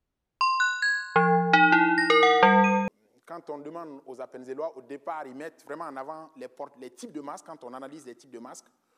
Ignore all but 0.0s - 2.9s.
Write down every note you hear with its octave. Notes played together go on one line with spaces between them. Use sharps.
C6
F#6
G#6
F3
D#4
E4
A#6
A#4
F#5
G3
D#7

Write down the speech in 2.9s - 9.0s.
quand on demande aux Appenzellois, au départ, ils mettent vraiment en avant les, types de masques, quand on analyse les types de masques,